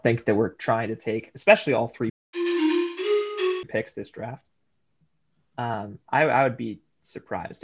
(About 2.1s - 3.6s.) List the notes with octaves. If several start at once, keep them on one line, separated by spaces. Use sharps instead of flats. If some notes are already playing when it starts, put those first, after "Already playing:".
F4
F4
D#4
F4
F#4
G#4
F#4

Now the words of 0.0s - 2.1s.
think that we're trying to take, especially all three